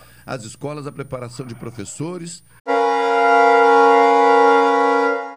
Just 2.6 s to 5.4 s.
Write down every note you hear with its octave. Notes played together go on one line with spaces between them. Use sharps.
C#4 A#4 B4 F5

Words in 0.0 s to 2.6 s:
as escolas a preparação de professores,